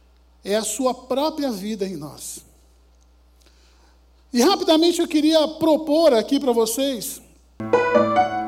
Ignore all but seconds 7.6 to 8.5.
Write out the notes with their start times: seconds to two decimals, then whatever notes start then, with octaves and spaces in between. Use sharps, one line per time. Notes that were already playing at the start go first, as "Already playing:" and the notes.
Already playing: A2
7.73 B4
7.95 A2 D5
8.16 F#5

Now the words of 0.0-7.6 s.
é a sua própria vida em nós. E rapidamente eu queria propor aqui para vocês